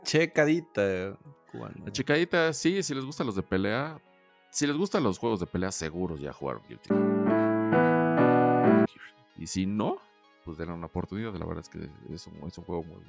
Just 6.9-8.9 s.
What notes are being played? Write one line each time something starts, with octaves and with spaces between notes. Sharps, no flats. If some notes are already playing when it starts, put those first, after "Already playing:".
Already playing: A2 G3 D4
A2 A3 E4
E3 B3 E4
B2 B3 D4
A2 G3 E4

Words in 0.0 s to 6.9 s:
checadita. cubano. La checadita, sí, si les gustan los de pelea, si les gustan los juegos de pelea, seguros ya jugaron Guilty